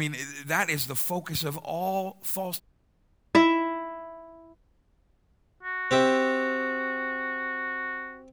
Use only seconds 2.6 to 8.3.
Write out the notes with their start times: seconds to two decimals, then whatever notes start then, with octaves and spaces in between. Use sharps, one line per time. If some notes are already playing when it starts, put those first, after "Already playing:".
3.35 E4 E5
5.63 F#4
5.91 C4 G4 E5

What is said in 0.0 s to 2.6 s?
mean, that is the focus of all false